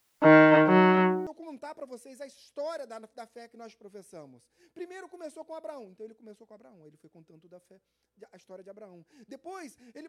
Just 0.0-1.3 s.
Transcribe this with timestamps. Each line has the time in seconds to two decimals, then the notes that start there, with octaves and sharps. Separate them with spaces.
0.23 D#3
0.68 F#3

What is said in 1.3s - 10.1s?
eu contar para vocês a história da, da fé que nós professamos. Primeiro começou com Abraão, então ele começou com Abraão, ele foi contando da fé, a história de Abraão. Depois ele